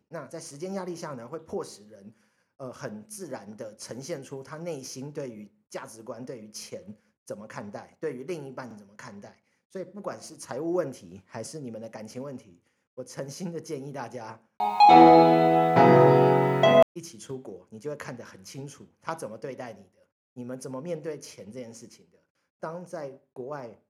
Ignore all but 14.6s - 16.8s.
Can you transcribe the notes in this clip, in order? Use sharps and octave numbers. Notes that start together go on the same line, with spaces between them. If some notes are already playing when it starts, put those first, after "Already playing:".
Already playing: G#3 F#5 G#5 A#5
G#5
E3 B3 E4 G#4 F#5
C#3 F#3 B3 E4 G#4
G#3 B3 E5